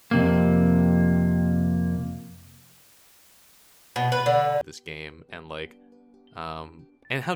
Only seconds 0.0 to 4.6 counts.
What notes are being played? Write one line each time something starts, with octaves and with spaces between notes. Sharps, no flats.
F2 C3 A#3
B2
B4
D3